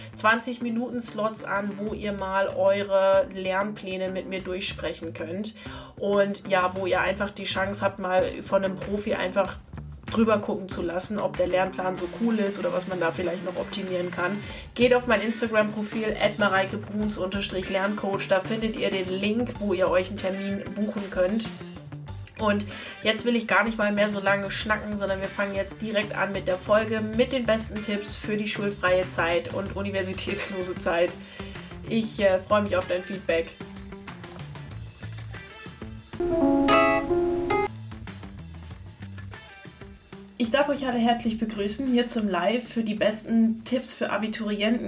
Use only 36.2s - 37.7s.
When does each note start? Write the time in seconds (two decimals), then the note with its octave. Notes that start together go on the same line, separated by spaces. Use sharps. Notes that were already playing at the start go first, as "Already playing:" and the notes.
Already playing: F4 G#4
36.30 E4
36.41 C#4
36.68 E4 G#4 C#5 E5
37.10 F4
37.50 G4 G#4